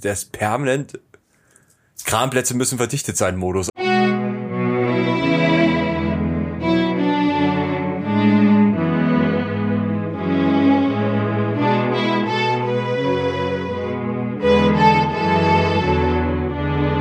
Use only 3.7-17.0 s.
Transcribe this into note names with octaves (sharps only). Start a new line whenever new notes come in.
B2 G#3 F#4
B2 F#3
E4
E2 C#3 E3 G#3
E2 D3 G#3
B2 F#3 E4
D4
F#2 D3 F#3
A2 G#3 D4
F#2 E3 G#3 B3
G#2 E3 G#3
F#2 E3 G#3 C#4
A2 E3 G#3
B2 G#3 D4
E4
B2 G#3 A4
B4
F#2 C#3 F#3
B2 G#3
E2 D3 G#3 B4
A4
F#2 E3 G#3 A4
E2 D3 F#3
E2 D3 G#3 D4